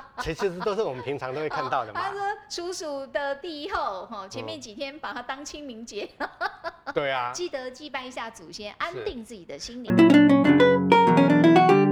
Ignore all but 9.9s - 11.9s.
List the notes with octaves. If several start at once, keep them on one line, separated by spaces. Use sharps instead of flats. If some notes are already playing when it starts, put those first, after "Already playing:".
Already playing: A#2 F#3
E4
C#4
D4
C#4
F#2 C#3 F#3 D4
B4
A#4
E2 B2 F#3
C#4
D4
E4
F#4
D3 G3 G4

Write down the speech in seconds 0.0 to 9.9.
其实都是我们平常都会看到的嘛他。说叔叔的第一后，哈，前面几天把它当清明节，对啊， 记得祭拜一下祖先，安定自己的心灵。